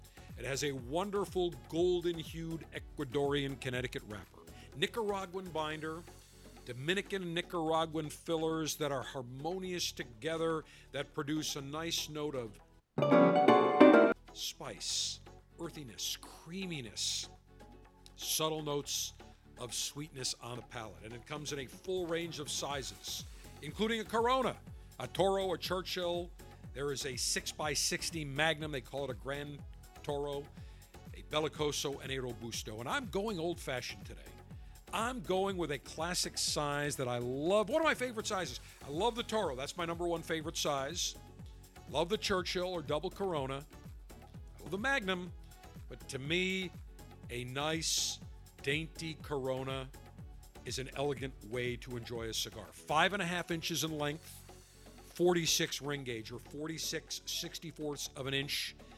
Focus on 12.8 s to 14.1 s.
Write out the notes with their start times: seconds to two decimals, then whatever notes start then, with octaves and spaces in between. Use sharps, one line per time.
12.98 C#2 D5
13.11 D3 F3 G3 B3 C#4
13.36 F#5
13.48 F#4 G#4 A4 C5 D5 F#5
13.80 C4 D4 D#4 F#4 G4 D5
13.93 A3 E4 A#4 C5 D5